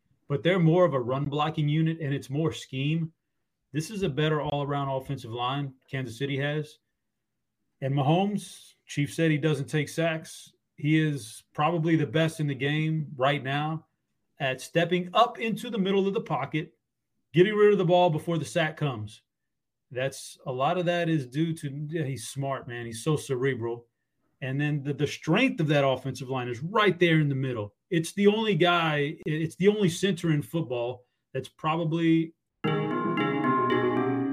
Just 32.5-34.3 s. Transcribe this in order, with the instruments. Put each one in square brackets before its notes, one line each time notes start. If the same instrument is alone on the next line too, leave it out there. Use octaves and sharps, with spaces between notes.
[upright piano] D#3 [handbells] D#4
[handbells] G#4
[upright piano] F3 [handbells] B3
[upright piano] E3
[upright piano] C#3 [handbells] D#4 G#4
[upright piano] C#3
[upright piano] C3 [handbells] B3
[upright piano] B2
[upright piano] B2 [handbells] D#4 G#4
[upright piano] B2
[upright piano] C3 [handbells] C#4